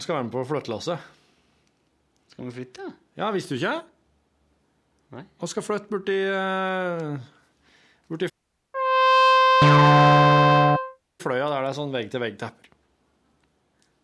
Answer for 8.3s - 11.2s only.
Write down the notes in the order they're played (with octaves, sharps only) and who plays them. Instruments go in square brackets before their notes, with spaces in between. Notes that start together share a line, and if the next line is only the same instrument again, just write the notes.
[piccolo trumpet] C5
[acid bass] D3